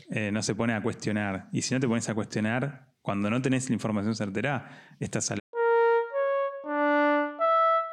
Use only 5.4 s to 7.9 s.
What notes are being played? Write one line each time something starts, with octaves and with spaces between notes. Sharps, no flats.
A#4
C#5
D4
E5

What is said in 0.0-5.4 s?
Eh, no se pone a cuestionar. Y si no te pones a cuestionar, cuando no tenés la información certera, estás al